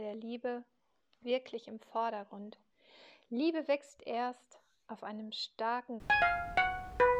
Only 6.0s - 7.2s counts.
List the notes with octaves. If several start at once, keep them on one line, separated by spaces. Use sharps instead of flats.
G#5
F5
F#5
B4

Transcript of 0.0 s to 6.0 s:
der Liebe wirklich im Vordergrund. Liebe wächst erst auf einem starken